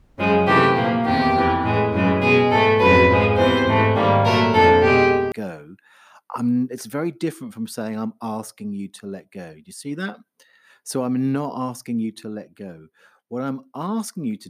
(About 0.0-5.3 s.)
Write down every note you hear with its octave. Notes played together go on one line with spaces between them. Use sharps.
F#2 C#3 F3 G#3
C3 E3 A3 G4
A#2 F3 A#3
E2 C3 D#3 G4
F2 C3 E3
A2 E3 G#3
F#2 C#3 E3 G#3
B2 G#3 G#4
G#2 E3 A3 A4
F2 C#3 F#3 B4
G#2 F3 G#3
E2 C3 E3 C5
G#2 E3 A3
G#2 D#3 G3 A#3
A#2 F#3 A3 A#4
F2 D3 F3 A4
B2 G#3 G4